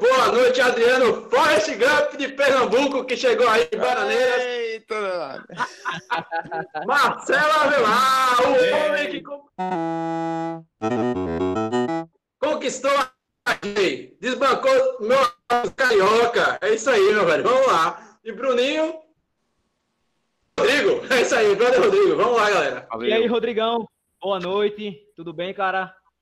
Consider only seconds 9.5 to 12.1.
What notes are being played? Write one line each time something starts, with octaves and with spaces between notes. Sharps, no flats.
F#3
F#3
E3
A2
B2
A2
B2
F#2
E2
F#2
A2
B2
E3